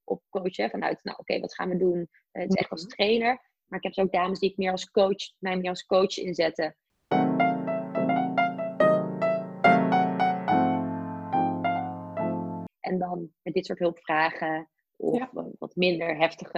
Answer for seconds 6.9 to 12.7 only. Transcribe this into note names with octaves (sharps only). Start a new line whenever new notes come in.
C3 D#3 F#3 A3 C4 F#5
F5
E5
C3 D#3 F#3 A3 C4 E5
F5
F#5
F5
E5
C3 D#3 F#3 A3 C4 D#5
E5
C3 D#3 F#3 A3 C4 F5
F#5
F#5
G#2 F3 A3 C4 F#5
G#2 F3 A3 C4 G5
F5
F#5
G#2 F3 A3 C4 E5